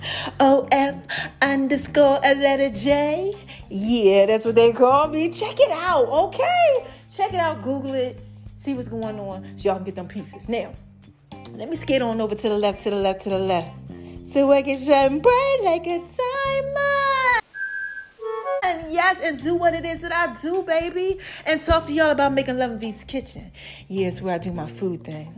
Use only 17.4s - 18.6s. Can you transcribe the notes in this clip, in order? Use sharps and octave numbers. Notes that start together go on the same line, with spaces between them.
G6 G#6
A4 A#4 C#6
C#5 F#5 C#6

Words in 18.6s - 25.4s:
yes, and do what it is that I do, baby. And talk to y'all about making love in V's kitchen. Yes, where I do my food thing.